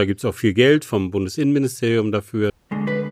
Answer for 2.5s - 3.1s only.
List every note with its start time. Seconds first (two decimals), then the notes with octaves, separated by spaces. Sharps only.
2.71 D2 D3 G#3
2.87 B4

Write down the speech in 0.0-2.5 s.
Da gibt es auch viel Geld vom Bundesinnenministerium dafür.